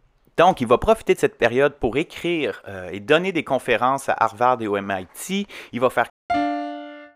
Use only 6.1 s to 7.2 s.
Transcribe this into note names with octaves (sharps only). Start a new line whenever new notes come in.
D4 F5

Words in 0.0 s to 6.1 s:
Donc, il va profiter de cette période pour écrire euh, et donner des conférences à Harvard et au MIT. Il va faire